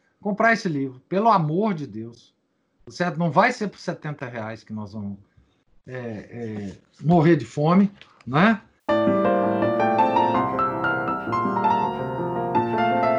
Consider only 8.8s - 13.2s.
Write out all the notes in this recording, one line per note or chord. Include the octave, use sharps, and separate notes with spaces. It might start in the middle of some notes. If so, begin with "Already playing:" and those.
A2 D5
G3
A#3 C5
A2
A#2 D5
A3 G5
C4 A5
A#2 A#5
C2 C6
C3
E6
E3
F6
A#3
C2 E6
A#2
C6
G3
A#5
A#3 A5
A#5
D2
C3
F3
A#3
A#2 A5
A3 F5
C4
E5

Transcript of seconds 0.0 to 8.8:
comprar esse livro, pelo amor de Deus. tá Certo? Não vai ser por 70 reais que nós vamos é, é, morrer de fome, né?